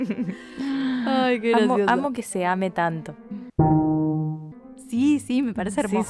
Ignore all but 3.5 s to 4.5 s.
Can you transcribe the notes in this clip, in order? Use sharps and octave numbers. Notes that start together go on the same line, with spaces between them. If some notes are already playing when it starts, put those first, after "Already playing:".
D#3